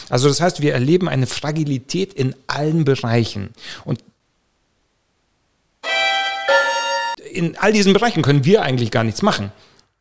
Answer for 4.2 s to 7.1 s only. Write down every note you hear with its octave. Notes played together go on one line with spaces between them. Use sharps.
E5 G5
C#5 A#5 F6 A6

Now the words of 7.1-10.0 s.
in all diesen Bereichen können wir eigentlich gar nichts machen